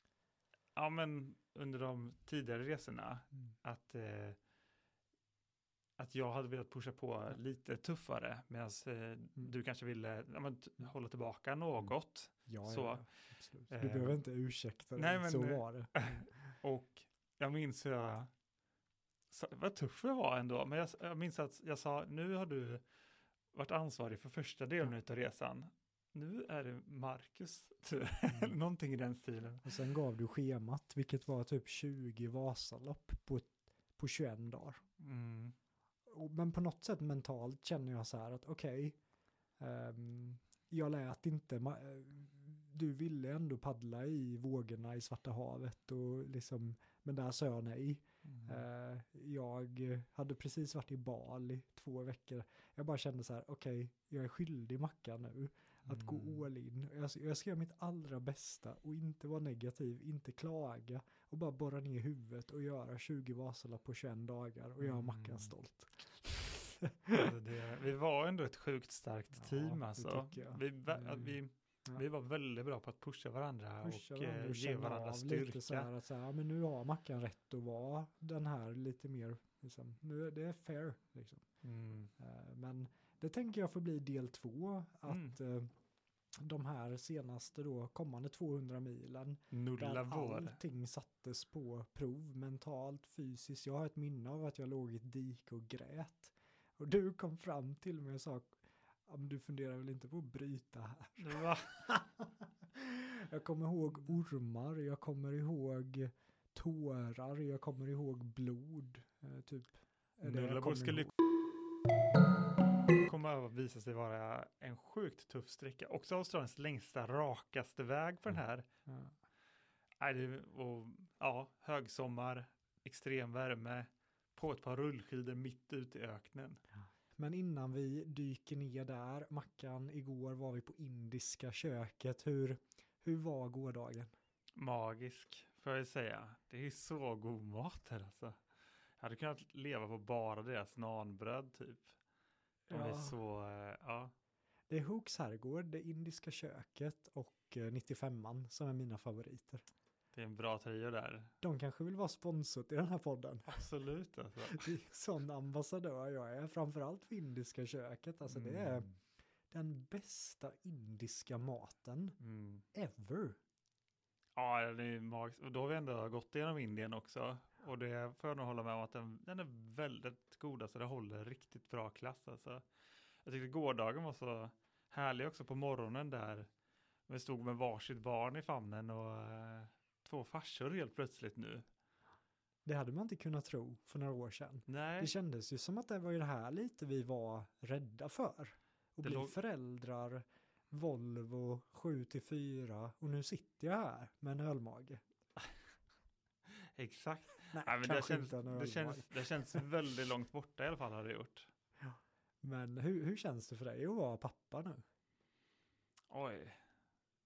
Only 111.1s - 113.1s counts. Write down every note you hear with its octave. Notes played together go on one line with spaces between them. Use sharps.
E4
A#2 E5
D3 F3 F#3 D#6 F6
F#3 B3
E3 F4 B6 D#7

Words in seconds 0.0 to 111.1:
ja men under de tidigare resorna, Mm. att, eh, att jag hade velat pusha på lite tuffare, medan eh, du kanske ville ja, men, Mm. hålla tillbaka något. Ja, Så, ja, absolut. Du eh, behöver inte ursäkta dig, nej, men, så eh, var det. Och jag minns hur jag, så, vad tuff jag var ändå, men jag, jag minns att jag sa, nu har du varit ansvarig för första delen av resan. Nu är det Marcus tur, Mm. någonting i den stilen. Och sen gav du schemat, vilket var typ 20 Vasalopp på, på 21 dagar. Mm. Men på något sätt mentalt känner jag så här att okej, ehm, jag lät inte, eh, du ville ändå paddla i vågorna i Svarta havet och liksom, men där sa jag nej. Mm. Eh, jag hade precis varit i Bali två veckor. Jag bara kände så här, okej, jag är skyldig Mackan nu att gå Mm. all in. Jag, jag ska göra mitt allra bästa och inte vara negativ, inte klaga och bara borra ner huvudet och göra 20 Vasalopp på 21 dagar och göra Mackan Mm. stolt. Alltså det, vi var ändå ett sjukt starkt Ja, team alltså. Vi, Mm. vi, Ja. vi var väldigt bra på att pusha varandra Pusha och, varandra eh, och ge varandra lite så här styrka. att så här, men nu har Mackan rätt att vara den här lite mer, liksom, nu är det fair liksom. Mm. Eh, Men det tänker jag får bli del två, att eh, de här senaste då kommande 200 milen, Nulla där vår. allting sattes på prov, mentalt, fysiskt. Jag har ett minne av att jag låg i ett dike och grät. Och du kom fram till mig och sa, men du funderar väl inte på att bryta här? Va? Jag kommer ihåg ormar, jag kommer ihåg tårar, jag kommer ihåg blod, eh, typ. Nullarbor skulle ju ihåg.